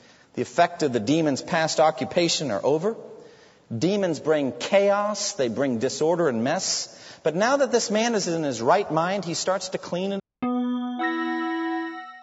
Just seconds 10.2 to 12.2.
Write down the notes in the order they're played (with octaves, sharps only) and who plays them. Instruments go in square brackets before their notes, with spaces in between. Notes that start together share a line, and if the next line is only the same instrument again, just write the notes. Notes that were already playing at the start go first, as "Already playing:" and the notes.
[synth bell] B3
[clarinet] E4 [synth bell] F#5 E6 A#6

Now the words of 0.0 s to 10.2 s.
The effect of the demon's past occupation are over. Demons bring chaos, they bring disorder and mess. But now that this man is in his right mind, he starts to clean it